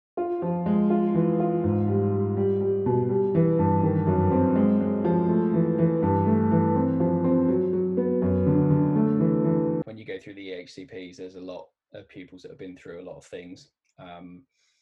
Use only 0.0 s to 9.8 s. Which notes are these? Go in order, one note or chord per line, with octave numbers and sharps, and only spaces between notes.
F4
F3
G#3
F4
E3
F4
G#2
G3
G3
G3
G3
B2
G3
E3
G2
D#3
F#2
C4
G#3
G#3
F3
A3
E3
E3
G2
A3
E3
C4
F3
C4
F#3
F#3
B3
F#2
D3
D3
A3
E3
E3